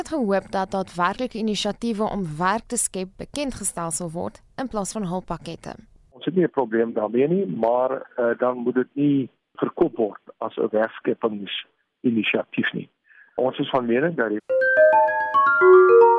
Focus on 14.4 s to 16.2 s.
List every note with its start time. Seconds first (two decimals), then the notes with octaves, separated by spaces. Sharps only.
14.50 C5
14.61 G6
14.77 D#5
14.93 A5
15.08 G#6
15.20 G#6
15.34 C#6
15.46 F6
15.61 F#4
15.73 D6
15.89 A#4
16.01 A#5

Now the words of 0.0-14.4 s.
het gehoop dat daadwerklike inisiatiewe om werk te skep bekend gestel sal word in plaas van hulppakkette. Ons het nie 'n probleem daarmee nie, maar uh, dan moet dit nie verkoop word as 'n werkskeppingsinisiatief nie. Ons is van mening dat die